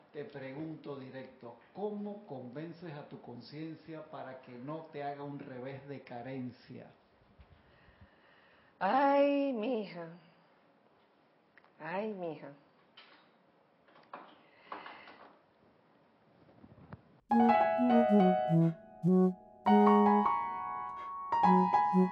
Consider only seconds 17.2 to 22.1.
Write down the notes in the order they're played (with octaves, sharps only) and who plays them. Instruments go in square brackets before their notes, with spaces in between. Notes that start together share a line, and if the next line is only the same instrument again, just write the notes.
[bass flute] A#3 [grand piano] G#5
[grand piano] F#5
E5 G#5
F#5
E5 G#5
[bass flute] B3
[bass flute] A#3 [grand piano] D#5 F#5
[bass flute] G#3
[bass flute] F#3 [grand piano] D#5 F#5
[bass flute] E3
E3
F#3
[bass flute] G#3 [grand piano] F#5 A#5
[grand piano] A#5 C#6
G#5 B5
A#5 C#6
A#5
[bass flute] F#3 [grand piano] G#5 B5
[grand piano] G#5 B5
[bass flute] F#3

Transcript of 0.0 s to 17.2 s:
Te pregunto directo, ¿cómo convences a tu conciencia para que no te haga un revés de carencia? Ay, mija. Ay, mija.